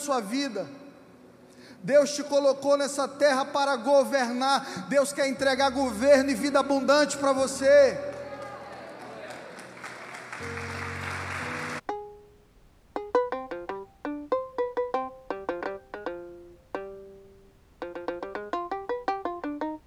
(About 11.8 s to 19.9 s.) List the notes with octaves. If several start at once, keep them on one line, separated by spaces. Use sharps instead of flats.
G#4
G#4
B4
C4
F3
G3
D4
C5
B4
B4
C4
G3
F3
G#3
G3
G#3
F3
G3
F3
F3
F3
G3
G#3
F4
G4
B4
G4
F4
D4
D#4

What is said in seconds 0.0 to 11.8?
sua vida. Deus te colocou nessa terra para governar. Deus quer entregar governo e vida abundante para você.